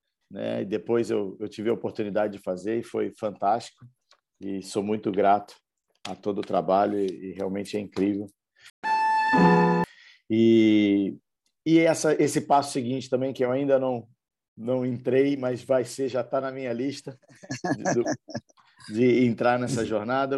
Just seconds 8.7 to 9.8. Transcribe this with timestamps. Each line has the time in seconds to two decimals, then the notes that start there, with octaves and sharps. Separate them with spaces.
8.84 A5
9.33 F3 G#3 B3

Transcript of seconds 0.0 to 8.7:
né, e depois eu, eu tive a oportunidade de fazer e foi fantástico, e sou muito grato a todo o trabalho e, e realmente é incrível.